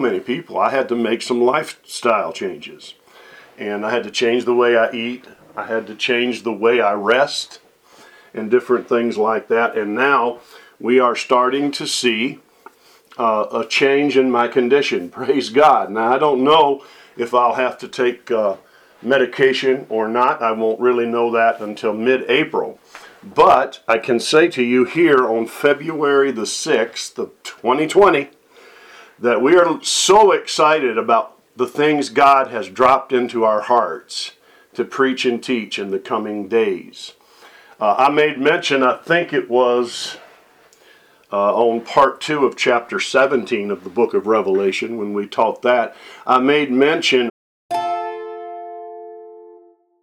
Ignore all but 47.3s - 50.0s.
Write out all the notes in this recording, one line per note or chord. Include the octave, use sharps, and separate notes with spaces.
F4 A4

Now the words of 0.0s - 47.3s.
many people, I had to make some lifestyle changes. And I had to change the way I eat, I had to change the way I rest, and different things like that. And now we are starting to see uh, a change in my condition. Praise God. Now, I don't know if I'll have to take uh, medication or not. I won't really know that until mid April. But I can say to you here on February the 6th of 2020 that we are so excited about the things God has dropped into our hearts to preach and teach in the coming days. Uh, I made mention, I think it was uh, on part two of chapter 17 of the book of Revelation, when we taught that, I made mention